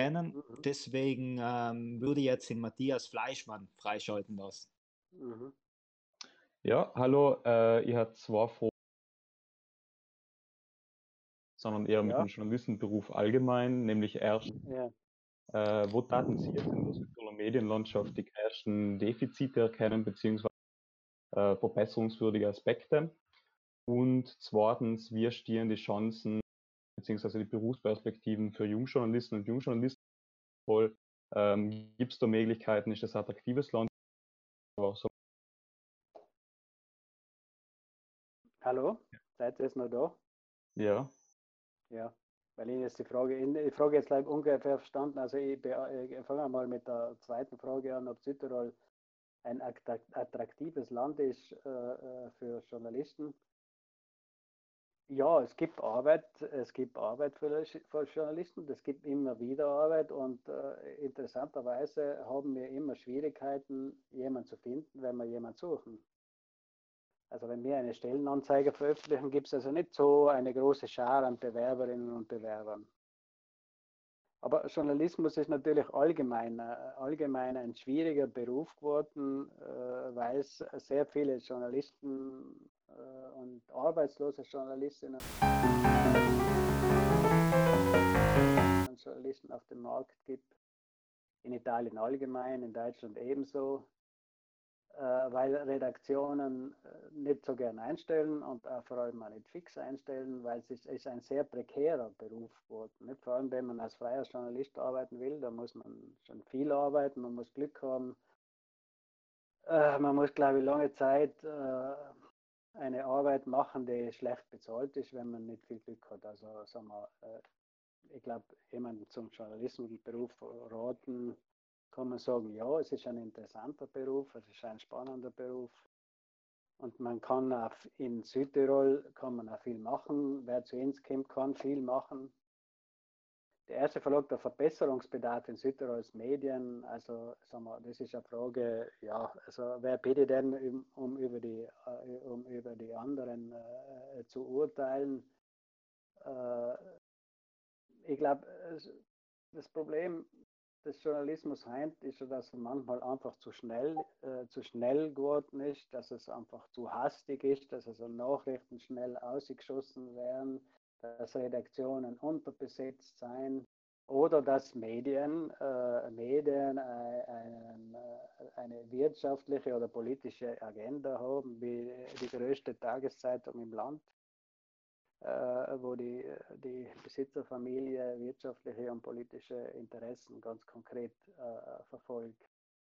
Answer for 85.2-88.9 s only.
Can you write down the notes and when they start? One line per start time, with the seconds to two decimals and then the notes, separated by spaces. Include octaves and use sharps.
85.42 C#2 G5
85.63 B2 A5
85.84 C#2 G5
85.95 F#5
86.05 B2 E5
86.15 A#4
86.26 C#2 F#4
86.39 G4
86.47 C#2
86.54 F#4
86.68 C#2
86.82 F#4
86.90 C#2
86.96 G4
87.10 E3 G#4
87.24 A4
87.31 E3
87.52 E3 C5
87.66 B4
87.73 F#2
87.86 B4
87.94 F#2 A#4
88.15 G#1
88.36 C#3
88.57 F#2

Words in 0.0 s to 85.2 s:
können. Mhm. Deswegen ähm, würde ich jetzt den Matthias Fleischmann freischalten lassen. Mhm. Ja, hallo, äh, ich habe zwei Fragen, sondern eher mit ja. dem Journalistenberuf allgemein, nämlich erst, ja. Äh, wo taten Sie jetzt in der Südtiroler Medienlandschaft die größten Defizite erkennen, beziehungsweise äh, verbesserungswürdige Aspekte? Und zweitens, wie stehen die Chancen beziehungsweise die Berufsperspektiven für Jungjournalisten und Jungjournalisten voll. Ähm, Gibt es da Möglichkeiten? Ist das ein attraktives Land? Hallo, seid ihr jetzt noch da? Ja. Ja, ich jetzt die Frage, die Frage jetzt gleich ungefähr verstanden. Also ich, ich fange mal mit der zweiten Frage an, ob Südtirol ein attraktives Land ist äh, äh für Journalisten. Ja, es gibt Arbeit, es gibt Arbeit für, für Journalisten, es gibt immer wieder Arbeit und äh, interessanterweise haben wir immer Schwierigkeiten, jemanden zu finden, wenn wir jemanden suchen. Also wenn wir eine Stellenanzeige veröffentlichen, gibt es also nicht so eine große Schar an Bewerberinnen und Bewerbern. Aber Journalismus ist natürlich allgemein, äh, allgemein ein schwieriger Beruf geworden, äh, weil es sehr viele Journalisten äh, und arbeitslose Journalistinnen